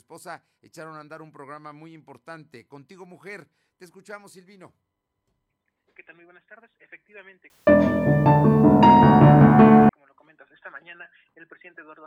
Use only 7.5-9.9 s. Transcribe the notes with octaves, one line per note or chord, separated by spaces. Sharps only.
E1 D5
E1
D3
D3 A5
A3
E1
E1 A#5
D2
D3
D2
A3